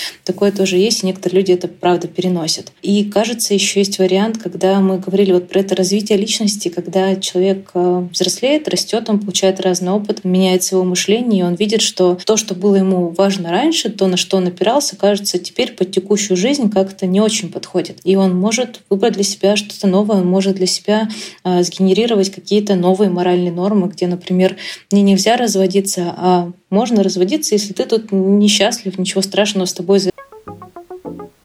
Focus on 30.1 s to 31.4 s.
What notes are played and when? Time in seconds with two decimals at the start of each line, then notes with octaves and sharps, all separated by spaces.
30.18 C#5
30.32 A4
30.47 G#2 F3 G#3 G#4
30.62 F#4
30.76 F4
30.90 F#4
31.05 F2 C#3 F3 B3 D4 A4
31.19 G#4